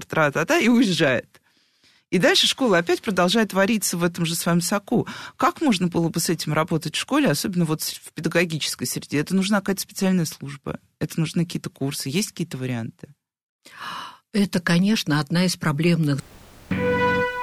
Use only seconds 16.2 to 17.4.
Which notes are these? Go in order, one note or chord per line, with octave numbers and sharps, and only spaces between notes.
F#2 A#2 D3 B4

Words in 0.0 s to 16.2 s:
тра-та-та, и уезжает. И дальше школа опять продолжает вариться в этом же своем соку. Как можно было бы с этим работать в школе, особенно вот в педагогической среде? Это нужна какая-то специальная служба, это нужны какие-то курсы, есть какие-то варианты? Это, конечно, одна из проблемных